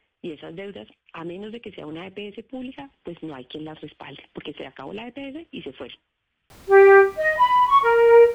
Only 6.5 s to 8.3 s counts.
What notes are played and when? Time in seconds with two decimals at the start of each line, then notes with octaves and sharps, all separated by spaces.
6.68 G4
7.17 D#5
7.38 B5
7.68 C#6
7.83 A#4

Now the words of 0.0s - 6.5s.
y esas deudas, a menos de que sea una EPS pública, pues no hay quien las respalde, porque se acabó la EPS y se fue.